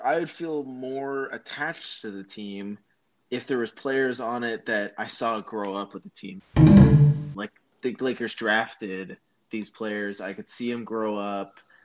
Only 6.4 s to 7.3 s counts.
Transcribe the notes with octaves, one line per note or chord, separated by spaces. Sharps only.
D#3
G3
D3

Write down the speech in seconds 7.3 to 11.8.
Like the Lakers drafted these players, I could see them grow up